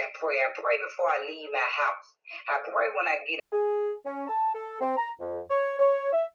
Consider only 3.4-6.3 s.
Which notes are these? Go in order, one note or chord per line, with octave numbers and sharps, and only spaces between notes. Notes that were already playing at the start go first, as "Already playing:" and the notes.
G#4
C#4
A5
A4
C4
A#5
F2
C#5
C#5
E5